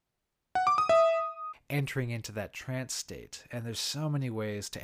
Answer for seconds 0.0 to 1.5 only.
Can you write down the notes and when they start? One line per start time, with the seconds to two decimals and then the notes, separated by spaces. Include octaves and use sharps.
0.55 F#5
0.67 D6
0.78 D#6
0.89 E5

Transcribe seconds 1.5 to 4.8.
entering into that trance state. And there's so many ways to